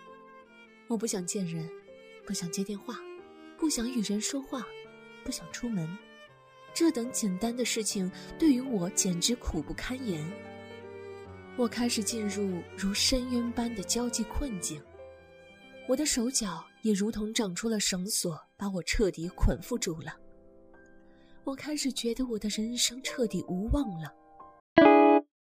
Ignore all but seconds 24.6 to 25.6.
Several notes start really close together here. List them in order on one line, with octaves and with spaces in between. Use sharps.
E4 D4 G#4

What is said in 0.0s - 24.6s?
我不想见人，不想接电话，不想与人说话，不想出门。这等简单的事情对于我简直苦不堪言。我开始进入如深渊般的交际困境，我的手脚也如同长出了绳索，把我彻底捆缚住了。我开始觉得我的人生彻底无望了。